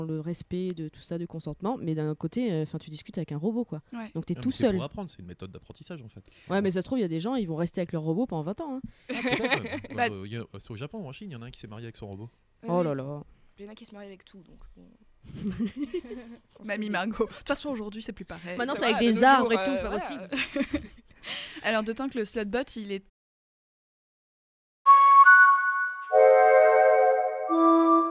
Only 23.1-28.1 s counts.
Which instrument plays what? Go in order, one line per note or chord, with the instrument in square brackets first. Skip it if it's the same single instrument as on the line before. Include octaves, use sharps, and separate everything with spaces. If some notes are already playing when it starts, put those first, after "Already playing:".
[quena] C#6
F#6
[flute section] A4 C5 F#5 [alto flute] D#5
[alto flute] E4 [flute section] D6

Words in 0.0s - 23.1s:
le respect de tout ça, du consentement. Mais d'un autre côté, euh, enfin, tu discutes avec un robot, quoi. Ouais. Donc t'es Non, tout mais c'est seul. pour apprendre, c'est une méthode d'apprentissage en fait. Ouais, mais ça se trouve, il y a des gens, ils vont rester avec leur robot pendant 20 ans. hein. Peut-être, euh, Bah- euh, a- c'est au Japon ou en Chine, il y en a un qui s'est marié avec son robot. Oh là là. Il y en a qui se marient avec tout, donc. Mamie Margot. De toute façon, aujourd'hui, c'est plus pareil. Maintenant, c'est c'est avec vrai, de des arbres jours, et tout, euh, c'est pas voilà. possible. Alors, d'autant que le slutbot, il est